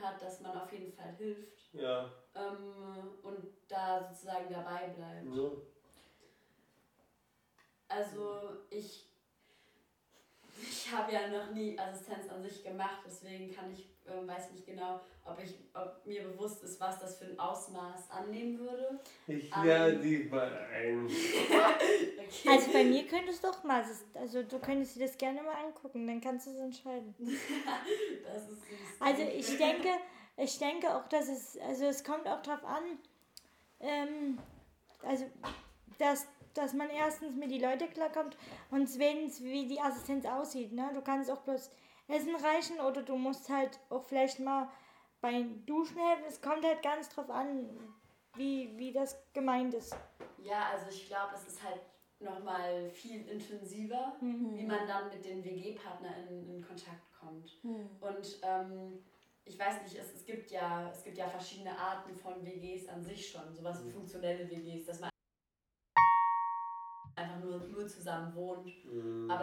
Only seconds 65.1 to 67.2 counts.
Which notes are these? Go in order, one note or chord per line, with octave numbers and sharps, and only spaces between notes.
A#5 C#6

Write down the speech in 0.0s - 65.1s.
hat, dass man auf jeden Fall hilft. Ja. Ähm, und da sozusagen dabei bleibt. Ja. Also ich ich habe ja noch nie Assistenz an sich gemacht, deswegen kann ich, äh, weiß nicht genau, ob, ich, ob mir bewusst ist, was das für ein Ausmaß annehmen würde. Ich dich mal ein. Okay. Also bei mir könntest du doch mal, also du könntest dir das gerne mal angucken, dann kannst du es entscheiden. das ist süß. Also ich denke, ich denke auch, dass es, also es kommt auch drauf an, ähm, also dass, dass man erstens mit die Leute klarkommt und zweitens, wie die Assistenz aussieht. Ne? Du kannst auch bloß Essen reichen oder du musst halt auch vielleicht mal beim Duschen helfen. Es kommt halt ganz drauf an, wie, wie das gemeint ist. Ja, also ich glaube, es ist halt nochmal viel intensiver, wie man dann mit den WG-PartnerInnen in Kontakt kommt. Und ähm, ich weiß nicht, es, es, gibt ja, es gibt ja verschiedene Arten von WGs an sich schon, sowas wie funktionelle WGs, dass man